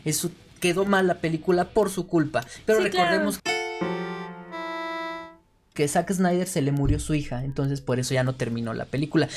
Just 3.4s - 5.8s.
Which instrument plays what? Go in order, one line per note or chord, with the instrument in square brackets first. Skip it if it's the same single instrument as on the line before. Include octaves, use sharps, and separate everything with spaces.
[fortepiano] F4 [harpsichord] A4 F#5
[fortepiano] F3 F#3 [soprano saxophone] G4
[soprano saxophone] E4